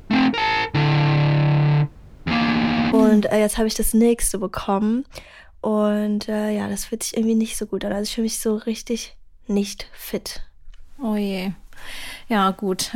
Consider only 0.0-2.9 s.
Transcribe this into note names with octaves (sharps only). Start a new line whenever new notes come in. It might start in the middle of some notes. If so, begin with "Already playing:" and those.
A3 C4
A#4 A5
D3 E4
E2 A#3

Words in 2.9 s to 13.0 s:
Und äh, jetzt habe ich das nächste bekommen. Und äh, ja, das fühlt sich irgendwie nicht so gut an. Also ich fühle mich so richtig nicht fit. Oh je. Ja, gut.